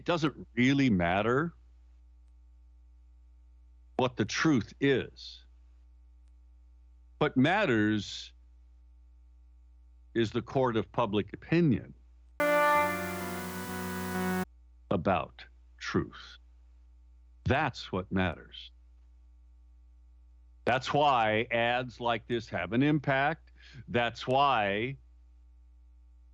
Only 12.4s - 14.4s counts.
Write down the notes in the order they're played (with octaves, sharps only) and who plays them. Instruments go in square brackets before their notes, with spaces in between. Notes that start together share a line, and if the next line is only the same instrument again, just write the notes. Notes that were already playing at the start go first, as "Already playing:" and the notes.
Already playing: [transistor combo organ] F3 [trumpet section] D4
[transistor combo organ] F#2
B3
F#2
F#3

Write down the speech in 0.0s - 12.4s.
it doesn't really matter what the truth is. What matters is the court of public opinion